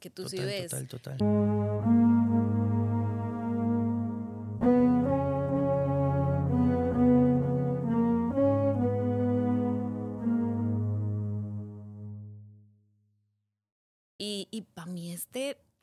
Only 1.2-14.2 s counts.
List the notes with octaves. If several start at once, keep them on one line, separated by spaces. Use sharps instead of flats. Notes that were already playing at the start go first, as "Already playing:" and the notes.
Already playing: G#2 G#3
A#3
A#3
F2 C#3 B3
C#4
C#4
B3
B3
B3
A#3
G#2 C#4
B3
A#3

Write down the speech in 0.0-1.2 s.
que tú sí ves. Total, total.